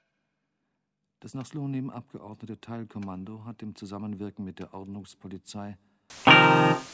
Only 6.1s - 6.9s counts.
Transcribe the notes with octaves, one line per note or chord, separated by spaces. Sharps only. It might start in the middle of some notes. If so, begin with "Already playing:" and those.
C3 D#3 F3 A#4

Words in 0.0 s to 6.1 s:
Das nach Slonim abgeordnete Teilkommando hat im Zusammenwirken mit der Ordnungspolizei